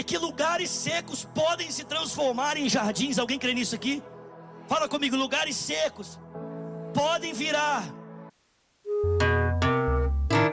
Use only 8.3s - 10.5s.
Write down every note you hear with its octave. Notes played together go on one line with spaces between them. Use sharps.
G#4
F2
B2
C3 A#4
C#2
A2 D#3 D4 E4 A#4